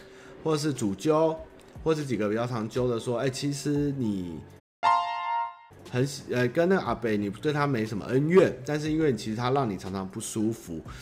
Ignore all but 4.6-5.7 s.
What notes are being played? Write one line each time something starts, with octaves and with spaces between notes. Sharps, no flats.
F5 A5 A#5 C6